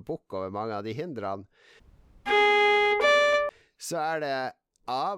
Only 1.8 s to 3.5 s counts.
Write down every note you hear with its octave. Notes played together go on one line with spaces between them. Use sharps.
G#4
D5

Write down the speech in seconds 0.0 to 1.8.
bukk over mange av de hindrene,